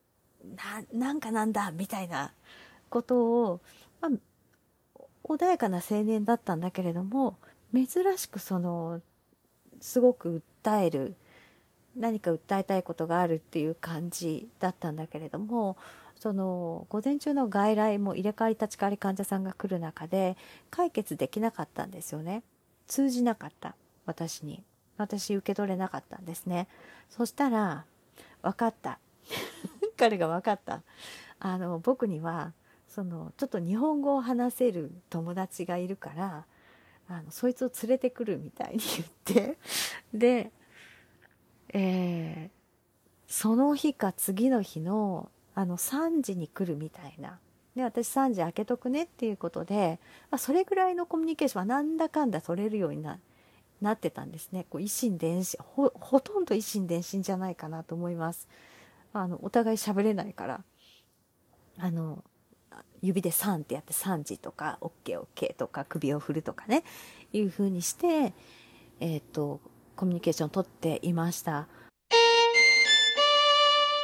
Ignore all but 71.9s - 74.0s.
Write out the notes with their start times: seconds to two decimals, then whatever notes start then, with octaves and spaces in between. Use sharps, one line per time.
72.11 A#4
72.54 C7
72.87 A6
73.17 D5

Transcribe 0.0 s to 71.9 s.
な、なんかなんだ、みたいなことを、まあ、穏やかな青年だったんだけれども、珍しくその、すごく訴える、何か訴えたいことがあるっていう感じだったんだけれども、その、午前中の外来も入れ替わり立ち替わり患者さんが来る中で、解決できなかったんですよね。通じなかった。私に。私受け取れなかったんですね。そしたら、分かった。彼が分かった。あの、僕には、その、ちょっと日本語を話せる友達がいるから、あの、そいつを連れてくるみたいに言って、で、えー、その日か次の日のあの、3時に来るみたいな。で、私3時開けとくねっていうことで、まあ、それぐらいのコミュニケーションはなんだかんだ取れるようにな、なってたんですね。こう、一心伝心、ほ、ほとんど一心伝心じゃないかなと思います。あの、お互い喋れないから。あの、指で3ってやって3時とか、OK OK とか、首を振るとかね、いう風にして、えっ、ー、と、コミュニケーションを取っていました。